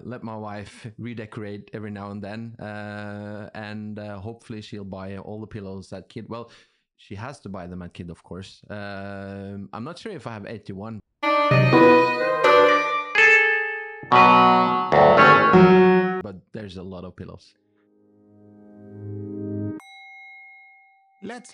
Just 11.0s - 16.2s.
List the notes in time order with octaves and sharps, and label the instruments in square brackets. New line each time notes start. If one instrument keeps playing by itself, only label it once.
[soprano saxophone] D4 [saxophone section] D#4
[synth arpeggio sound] C3 F#3 [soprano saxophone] D#5
[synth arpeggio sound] B3 E4 F4 [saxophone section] B4
[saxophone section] D#3 C5
[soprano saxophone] D4 [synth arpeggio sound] F#4 B4 D#6
[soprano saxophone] D6 [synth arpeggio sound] A#6
[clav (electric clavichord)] G#4 A4
[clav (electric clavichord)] B2 B4 [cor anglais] F#3
[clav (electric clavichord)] D2 G2 [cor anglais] F#3
[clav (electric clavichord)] G#1 A3 C#5 [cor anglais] C#4
[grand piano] F#3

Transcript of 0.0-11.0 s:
let my wife redecorate every now and then, uh, and uh, hopefully she'll buy all the pillows at Kid. Well, she has to buy them at Kid, of course. Um, I'm not sure if I have 81,